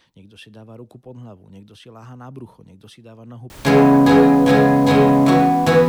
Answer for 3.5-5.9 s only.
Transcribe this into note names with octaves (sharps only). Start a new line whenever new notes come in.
C#3 E3 G#3 B3 G#4
C#3 E3 G#3 B3 G#4
C#3 E3 G#3 B3 G#4
C#3 E3 G#3 B3 G#4
E3 B3 F#4 B4
E3 B3 F#4 B4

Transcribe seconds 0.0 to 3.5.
Niekto si dáva ruku pod hlavu, niekto si láha na brucho, niekto si dáva nohu